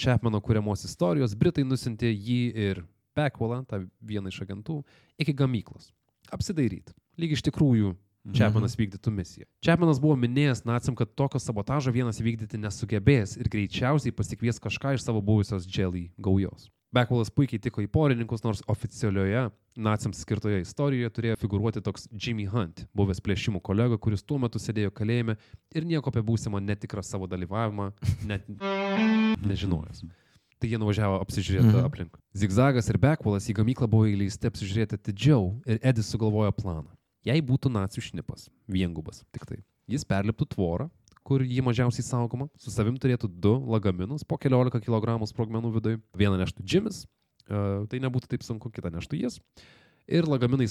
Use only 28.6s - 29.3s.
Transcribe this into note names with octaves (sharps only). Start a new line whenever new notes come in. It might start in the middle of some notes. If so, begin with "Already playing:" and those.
Already playing: G3
A3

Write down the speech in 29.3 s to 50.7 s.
nežinojęs. Tai jie nuvažiavo apsižiūrėti Mhm. aplink. Zigzagas ir Beckwellas į gamyklą buvo įleisti apsižiūrėti atidžiau ir Edis sugalvojo planą. Jei būtų nacijų šnipas, viengubas tik tai, jis perliptų tvorą, kur jį mažiausiai saugoma, su savim turėtų du lagaminus po keliolika kg sprogmenų viduje. Vieną neštų Jimis, e, tai nebūtų taip sunku, kitą neštų jis. Ir lagaminai